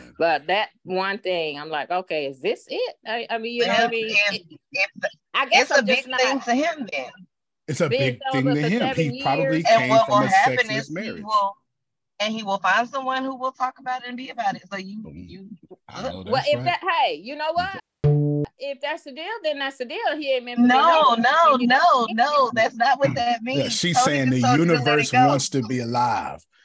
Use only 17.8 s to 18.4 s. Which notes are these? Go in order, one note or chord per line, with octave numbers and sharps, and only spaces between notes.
D3